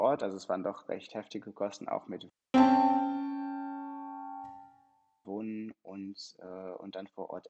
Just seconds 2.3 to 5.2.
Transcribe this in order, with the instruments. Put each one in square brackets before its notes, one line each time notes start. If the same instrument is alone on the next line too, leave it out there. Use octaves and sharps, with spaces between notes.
[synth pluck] C4 [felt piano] C#4 G5 A5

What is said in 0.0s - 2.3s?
Ort, also es waren doch recht heftige Kosten, auch mit